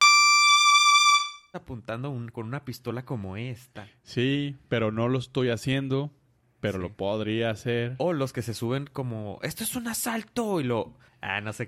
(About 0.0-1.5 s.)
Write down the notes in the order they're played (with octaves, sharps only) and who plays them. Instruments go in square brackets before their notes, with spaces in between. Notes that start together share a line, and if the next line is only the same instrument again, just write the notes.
[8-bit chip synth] D6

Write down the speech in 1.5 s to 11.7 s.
apuntando un- con una pistola como esta. Sí, pero no lo estoy haciendo, pero Sí. lo podría hacer. O los que se suben como, esto es un asalto. Y lo, ah, no se